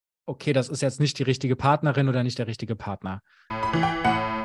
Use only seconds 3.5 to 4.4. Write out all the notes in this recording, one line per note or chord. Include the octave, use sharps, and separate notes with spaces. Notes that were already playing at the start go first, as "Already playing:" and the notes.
Already playing: A2
B5
E3
G5
A2 F#5